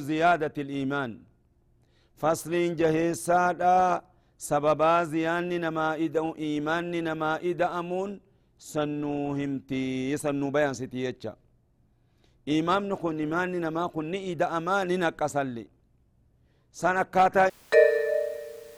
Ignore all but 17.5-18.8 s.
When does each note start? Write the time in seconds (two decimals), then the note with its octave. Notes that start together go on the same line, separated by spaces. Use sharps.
17.72 A4 A#4 D5 D#5